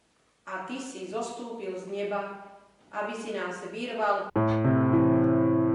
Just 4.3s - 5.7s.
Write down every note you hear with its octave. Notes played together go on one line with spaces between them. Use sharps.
A2
C3
E3